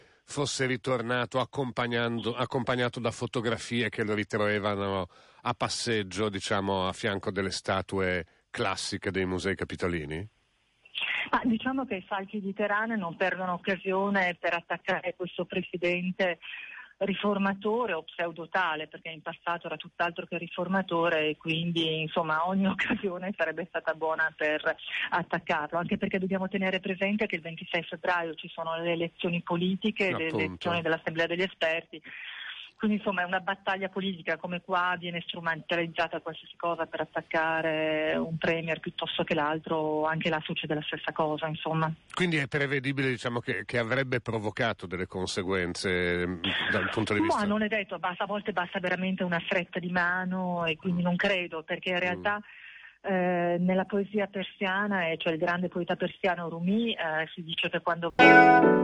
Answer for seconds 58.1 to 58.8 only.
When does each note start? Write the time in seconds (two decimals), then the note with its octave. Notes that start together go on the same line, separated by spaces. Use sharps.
58.19 E3 G#3 B3 C#4 E4 A4
58.62 F#3 B3 D4 A4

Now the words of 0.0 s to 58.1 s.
fosse ritornato accompagnato da fotografie che lo ritrovavano a passeggio, diciamo, a fianco delle statue classiche dei musei capitolini? Ah, diciamo che i falchi di Teheran non perdono occasione per attaccare questo presidente riformatore o pseudotale, perché in passato era tutt'altro che riformatore e quindi insomma ogni occasione sarebbe stata buona per attaccarlo, anche perché dobbiamo tenere presente che il 26 febbraio ci sono le elezioni politiche, Appunto. le elezioni dell'Assemblea degli esperti quindi insomma è una battaglia politica come qua viene strumentalizzata qualsiasi cosa per attaccare un premier piuttosto che l'altro, anche là succede la stessa cosa insomma. Quindi è prevedibile diciamo, che, che, avrebbe provocato delle conseguenze mm, dal punto di vista... Ma non è detto, basta, a volte basta veramente una fretta di mano e quindi non credo perché in realtà... Mm eh, nella poesia persiana, cioè il grande poeta persiano Rumi, eh, si dice che quando